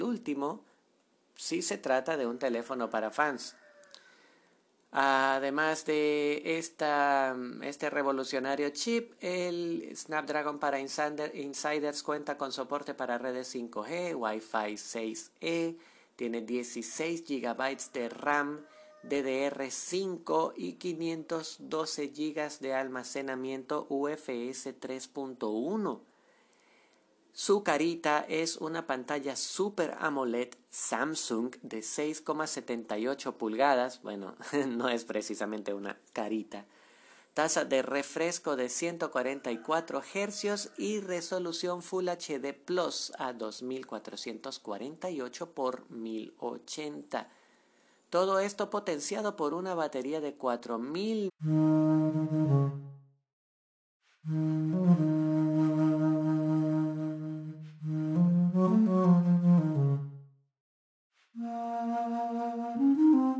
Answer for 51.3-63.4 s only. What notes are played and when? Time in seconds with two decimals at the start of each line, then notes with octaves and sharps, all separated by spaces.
51.41 D#3
52.13 D#3
52.29 D#3
52.47 C#3
54.25 D#3
54.73 F#3
54.84 F3
54.96 D#3
57.81 D#3
58.16 F3
58.51 F#3
58.69 A3
58.86 F#3
59.05 F3
59.23 F3
59.40 F3
59.58 D#3
59.75 C#3
61.36 A#3
62.78 C#4
62.96 D#4
63.13 C4